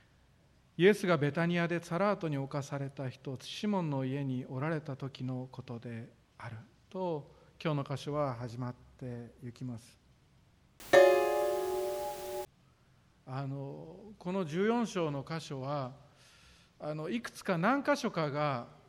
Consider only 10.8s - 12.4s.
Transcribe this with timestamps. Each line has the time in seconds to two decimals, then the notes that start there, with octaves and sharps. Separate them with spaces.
10.93 F4 F#4 G#4 C#5 D5 G#5